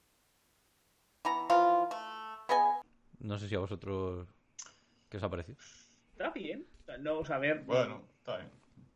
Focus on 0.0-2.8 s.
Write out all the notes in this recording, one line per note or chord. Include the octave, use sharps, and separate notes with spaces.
E3 B3 A#5
E3 F3 F4 A#4
A3
B3 G#4 D#5 G#5